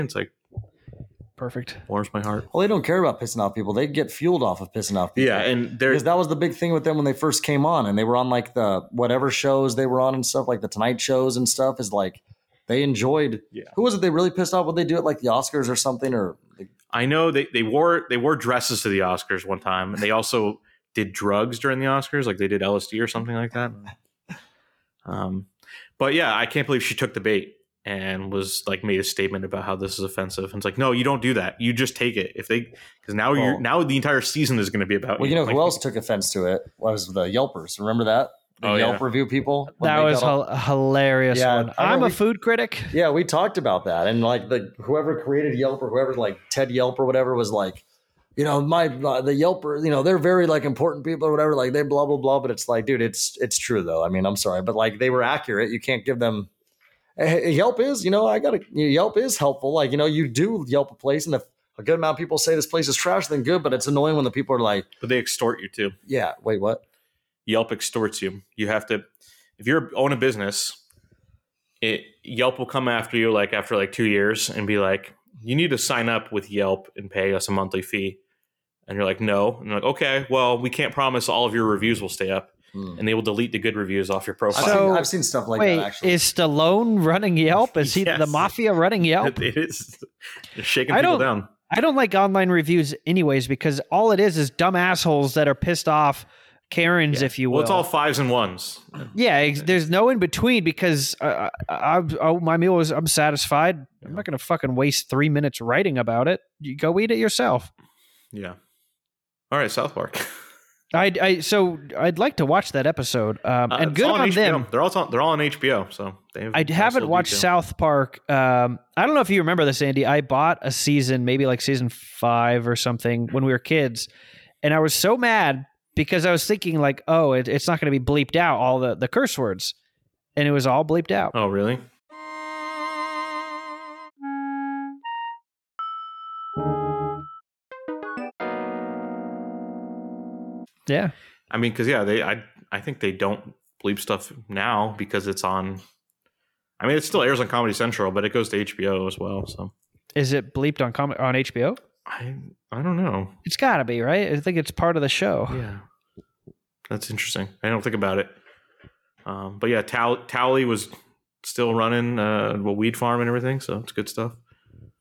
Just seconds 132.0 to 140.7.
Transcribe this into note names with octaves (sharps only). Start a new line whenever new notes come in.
D#4 C6
C#4
A#5
E6
D#2 D3 D#4 G#4
C5
D#4 B4
G#4 C#6 F#6
B3 G4 D5 G5 E7
F#3 A#3 B3 D#4 F5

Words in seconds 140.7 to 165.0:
Yeah, I mean, because yeah, they I I think they don't bleep stuff now because it's on. I mean, it still airs on Comedy Central, but it goes to HBO as well. So is it bleeped on com- on HBO? I I don't know. It's got to be right. I think it's part of the show. Yeah, that's interesting. I don't think about it. Um, but yeah, Tow- Towelie was still running uh, a weed farm and everything, so it's good stuff.